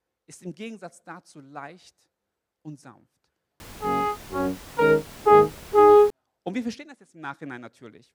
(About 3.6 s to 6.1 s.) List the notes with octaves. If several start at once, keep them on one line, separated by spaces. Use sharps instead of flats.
F#2 C#3 A#3 G#4
F#2 F#3 C#4
D#3 G#3 C#4 A#4
G#2 D#3 A#3 D#4 G#4
G#2 G#3 D#4 G#4